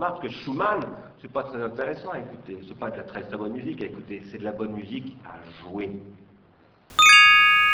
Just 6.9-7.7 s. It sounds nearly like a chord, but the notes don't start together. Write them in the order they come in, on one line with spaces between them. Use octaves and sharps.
D#6 D#7 C#7 G#6 F7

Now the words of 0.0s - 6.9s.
Barthes, que Schumann, c'est pas très intéressant à écouter, c'est pas de la très, très bonne musique à écouter, c'est de la bonne musique à jouer.